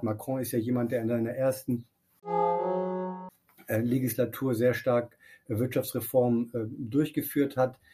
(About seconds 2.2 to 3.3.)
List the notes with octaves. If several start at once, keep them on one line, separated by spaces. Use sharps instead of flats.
F3 G#4
F#3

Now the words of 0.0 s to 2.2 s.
Macron ist ja jemand, der in seiner ersten